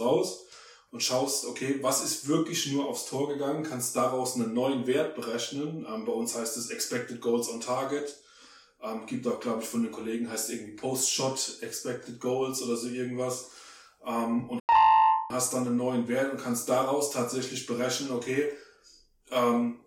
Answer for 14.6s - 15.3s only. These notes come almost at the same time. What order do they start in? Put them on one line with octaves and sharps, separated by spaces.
A#5 A5 C6